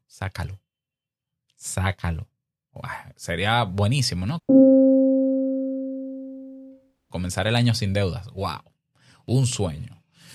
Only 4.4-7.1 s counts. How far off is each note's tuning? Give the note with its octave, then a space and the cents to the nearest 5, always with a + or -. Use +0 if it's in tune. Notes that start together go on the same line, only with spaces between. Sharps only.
C4 +30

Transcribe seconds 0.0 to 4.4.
Sácalo. Sácalo. Sería buenísimo, ¿no?